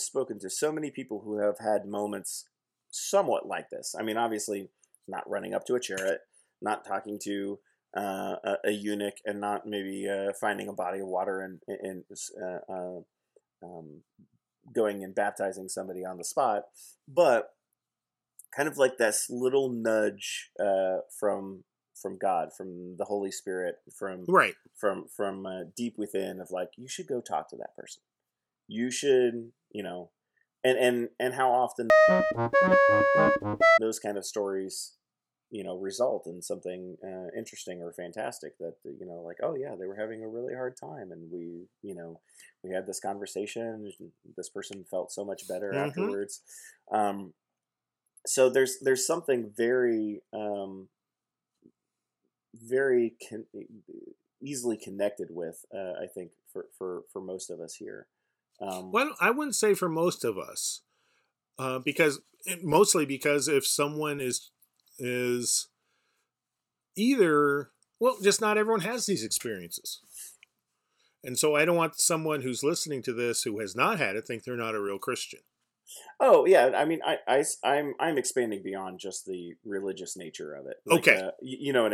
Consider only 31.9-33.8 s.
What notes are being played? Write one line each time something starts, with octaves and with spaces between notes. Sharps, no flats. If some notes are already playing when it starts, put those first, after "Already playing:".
Already playing: D#5
F#3
A#2
C#5
F#3
C#5
G#2
D#3 G#3
G#2
E5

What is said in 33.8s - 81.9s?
those kind of stories you know result in something uh, interesting or fantastic that you know like oh yeah they were having a really hard time and we you know we had this conversation this person felt so much better mm-hmm. afterwards um, so there's there's something very um, very con- easily connected with uh, i think for for for most of us here um, well i wouldn't say for most of us uh, because mostly because if someone is is either well, just not everyone has these experiences. And so I don't want someone who's listening to this who has not had it think they're not a real Christian. Oh yeah, I mean, I, I I'm I'm expanding beyond just the religious nature of it. Like, okay, uh, you, you, know what